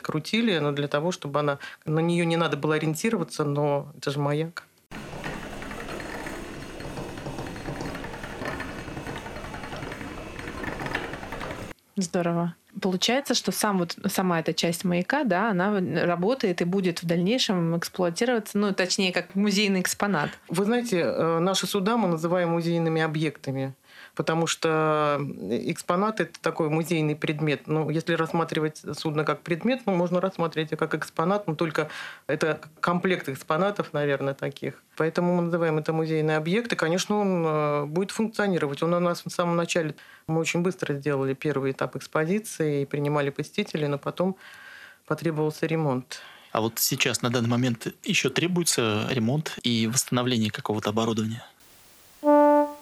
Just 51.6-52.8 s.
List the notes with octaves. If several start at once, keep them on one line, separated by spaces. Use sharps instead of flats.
D4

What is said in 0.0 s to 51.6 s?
крутили, но для того, чтобы она на нее не надо было ориентироваться, но это же маяк. Здорово. Получается, что сам вот, сама эта часть маяка, да, она работает и будет в дальнейшем эксплуатироваться, ну, точнее, как музейный экспонат. Вы знаете, э, наши суда мы называем музейными объектами потому что экспонат– это такой музейный предмет. Ну, если рассматривать судно как предмет, ну, можно рассматривать это как экспонат, но только это комплект экспонатов, наверное, таких. Поэтому мы называем это музейный объект, и, конечно, он э, будет функционировать. Он у нас в самом начале, мы очень быстро сделали первый этап экспозиции и принимали посетителей, но потом потребовался ремонт. А вот сейчас, на данный момент, еще требуется ремонт и восстановление какого-то оборудования?